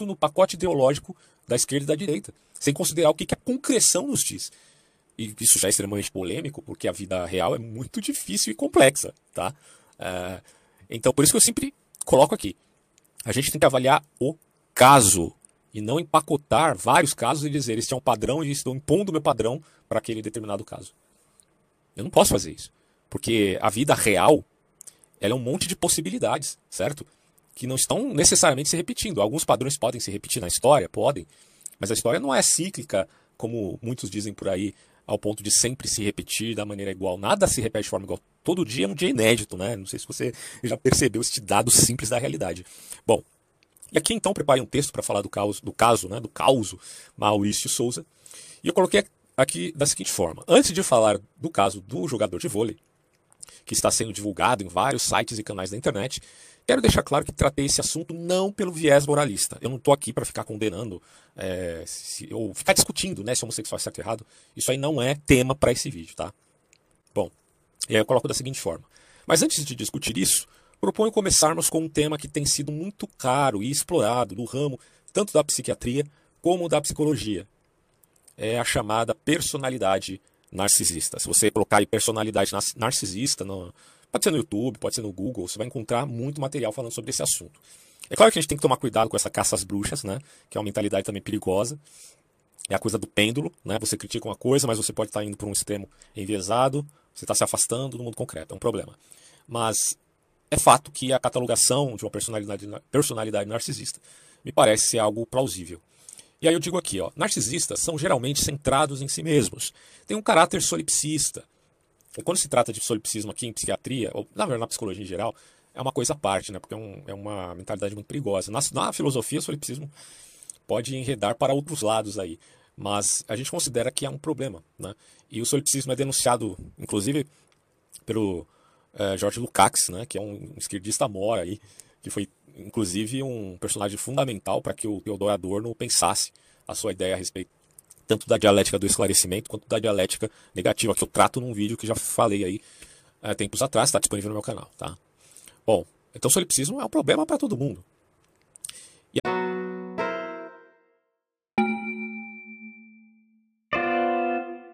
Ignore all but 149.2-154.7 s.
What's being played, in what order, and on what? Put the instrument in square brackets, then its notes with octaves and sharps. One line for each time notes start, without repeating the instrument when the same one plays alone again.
[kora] F#3 B3 F#4
E4 A#4 C5
[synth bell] A3 D7
[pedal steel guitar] B3 F4 C5 D5